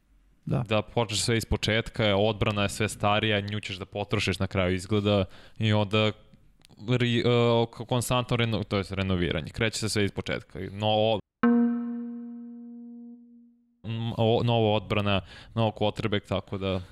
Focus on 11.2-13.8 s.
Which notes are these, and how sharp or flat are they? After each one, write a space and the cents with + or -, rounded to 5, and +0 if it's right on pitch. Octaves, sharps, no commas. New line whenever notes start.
A#3 +30